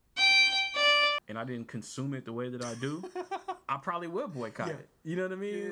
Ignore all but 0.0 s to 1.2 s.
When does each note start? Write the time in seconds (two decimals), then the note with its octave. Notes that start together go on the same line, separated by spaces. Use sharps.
0.18 G5
0.75 D5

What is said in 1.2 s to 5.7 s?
and I didn't consume it the way that I do, I probably would boycott Yeah. it. You know what I mean?